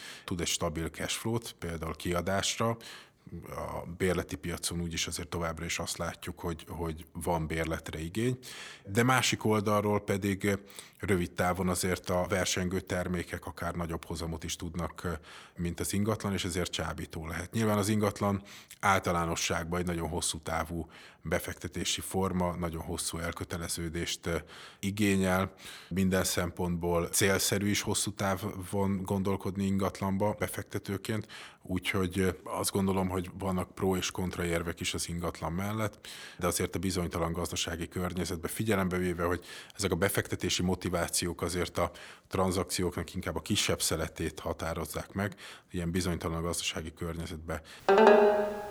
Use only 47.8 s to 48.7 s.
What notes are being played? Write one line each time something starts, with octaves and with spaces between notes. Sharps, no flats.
G3
A3
G#3